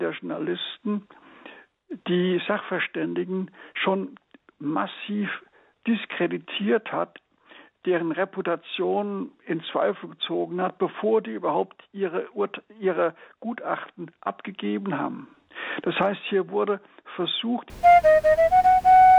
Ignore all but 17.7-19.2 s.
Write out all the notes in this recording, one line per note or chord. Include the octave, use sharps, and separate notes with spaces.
F5
D#5
D#5
E5
F#5
F#5
F#5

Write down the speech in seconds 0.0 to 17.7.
der Journalisten die Sachverständigen schon massiv diskreditiert hat deren Reputation in Zweifel gezogen hat, bevor die überhaupt ihre, ihre Gutachten abgegeben haben. Das heißt, hier wurde versucht